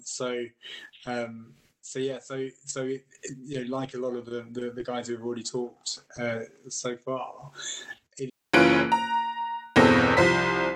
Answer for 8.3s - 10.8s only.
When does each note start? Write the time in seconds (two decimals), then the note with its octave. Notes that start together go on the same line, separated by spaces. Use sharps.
8.54 F#1 E3 C#4 F4 F#6 D7
8.92 A#5
9.76 G1 E2 B2 C4 A4 A#6
10.17 C2 F3 C5 C6 B6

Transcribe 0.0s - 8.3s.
so, um, so yeah, so so you know, like a lot of the, the, the guys who have already talked uh, so far, it